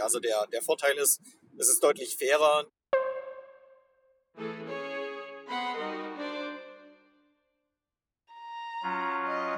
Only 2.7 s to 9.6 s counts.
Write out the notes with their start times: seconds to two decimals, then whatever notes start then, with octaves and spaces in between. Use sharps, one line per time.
2.93 C5
4.36 E3 A3 G#4 A4
4.65 C#4 G#4 C#5
5.48 B3 C4 G#4 F#5 B5 C6
5.78 G3 D#4 F#4 A#4 D#5
6.16 D4 C5 D5
8.34 A#5
8.83 F#3 C#4 F4
9.27 D#5